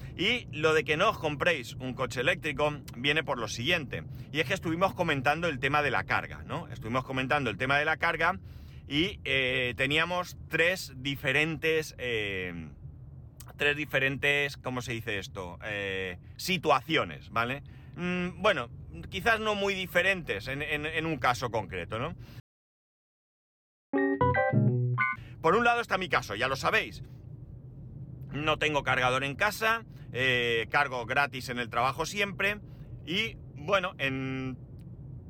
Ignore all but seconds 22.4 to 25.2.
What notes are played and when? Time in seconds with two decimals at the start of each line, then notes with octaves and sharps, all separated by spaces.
23.93 C#4 G4 A#6
24.21 F#2 C3 B4 B5
24.34 C5 D5 G5 G6 B6
24.53 A#2 C#3 G#3
24.68 B2
24.98 C6 D6 F#6 C7 C#7